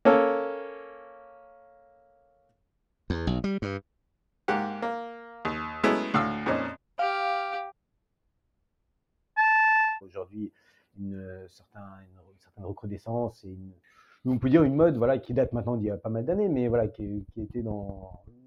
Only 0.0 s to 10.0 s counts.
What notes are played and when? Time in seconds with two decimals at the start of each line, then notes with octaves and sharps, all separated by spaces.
0.05 A#3 C#4 A4
3.10 E2
3.27 B1
3.44 G3
3.62 G2
4.48 G#2 A#3 G4 F#5
4.82 A#3
5.45 D#2
5.83 F#3 G#3 A3 B3 C#4 E4
6.14 D2 A2 F5 E6
6.46 F2 A#2 C4 C#4 D#4
6.99 G4 F5
9.38 A5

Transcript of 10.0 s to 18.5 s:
Aujourd'hui, une, certain, une, certaine recrudescence et une, on peut dire une mode voilà, qui date maintenant d'il y a pas mal d'années, mais voilà, qui, qui était dans,